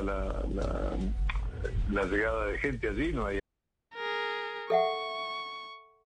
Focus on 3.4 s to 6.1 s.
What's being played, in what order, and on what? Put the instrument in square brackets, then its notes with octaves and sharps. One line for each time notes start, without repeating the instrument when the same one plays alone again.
[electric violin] G#4 A#4
[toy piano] A4 E5 F#5 [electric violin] C#6